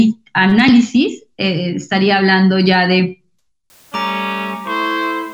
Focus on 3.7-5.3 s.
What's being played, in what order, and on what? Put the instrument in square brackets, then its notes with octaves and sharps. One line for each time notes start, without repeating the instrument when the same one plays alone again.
[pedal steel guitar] G3 A3 [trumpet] C#4 [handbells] A#5 D6
[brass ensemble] A3 E4 [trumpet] C5 [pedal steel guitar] C#6